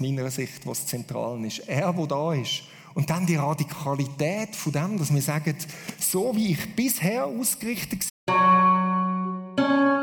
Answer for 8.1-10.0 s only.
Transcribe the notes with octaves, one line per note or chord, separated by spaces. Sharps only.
F#3
C#4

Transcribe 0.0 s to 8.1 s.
meiner Sicht, was zentral ist. Er, wo da ist. Und dann die Radikalität von dem, dass wir sagen, so wie ich bisher ausgerichtet